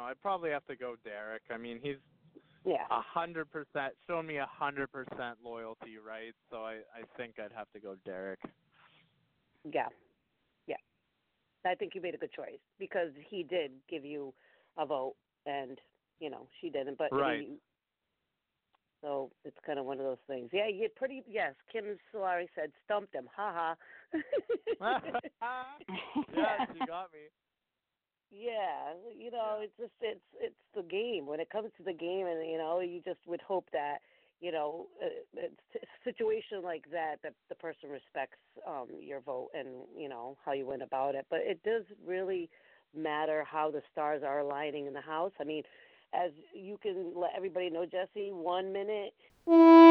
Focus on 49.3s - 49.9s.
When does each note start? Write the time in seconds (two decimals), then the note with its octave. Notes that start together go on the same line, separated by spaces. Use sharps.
49.50 E4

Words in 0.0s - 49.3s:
I'd probably have to go Derek. I mean, he's yeah. a hundred percent shown me a hundred percent loyalty, right? So I I think I'd have to go Derek. Yeah. Yeah. I think you made a good choice because he did give you a vote and, you know, she didn't. But I mean, Right. you- so it's kind of one of those things. Yeah, you pretty yes, Kim Solari said stumped him. Ha ha. yes, you got me. Yeah, you know, Yeah. it's just it's it's the game. When it comes to the game, and you know, you just would hope that you know, uh, it's a situation like that that the person respects um your vote and you know how you went about it. But it does really matter how the stars are aligning in the house. I mean, as you can let everybody know, Jesse, one minute